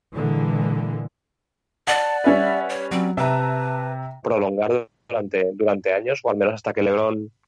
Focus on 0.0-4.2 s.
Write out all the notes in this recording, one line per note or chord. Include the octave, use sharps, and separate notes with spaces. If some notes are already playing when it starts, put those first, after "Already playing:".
A#2 D3 E3 G#3
D5 F#5 A5
G3 C#4 B4 E5
C#5
F#3 C4 D5
C3 B4 E5 A5 A#5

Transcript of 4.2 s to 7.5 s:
prolongar durante, durante años o al menos hasta que LeBron